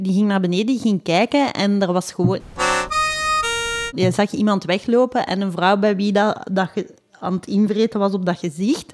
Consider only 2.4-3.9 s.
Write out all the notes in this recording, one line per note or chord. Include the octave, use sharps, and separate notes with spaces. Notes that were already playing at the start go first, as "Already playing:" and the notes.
F#3 C4 D4
D#5 D#6
A#4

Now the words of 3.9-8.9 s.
Je zag iemand weglopen en een vrouw bij wie dat, dat aan het invreten was op dat gezicht.